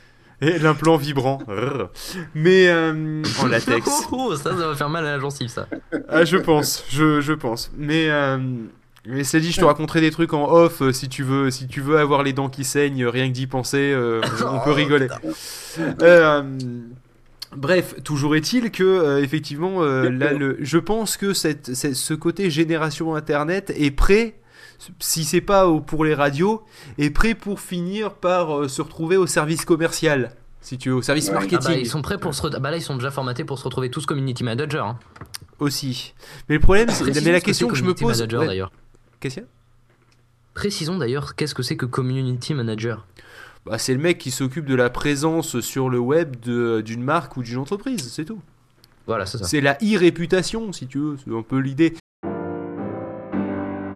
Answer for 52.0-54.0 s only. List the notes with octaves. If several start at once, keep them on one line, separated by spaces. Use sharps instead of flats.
G2 D3 F3 A#3 F4
A1 A2 G3 C4
G1 G2 D#3 G3 D4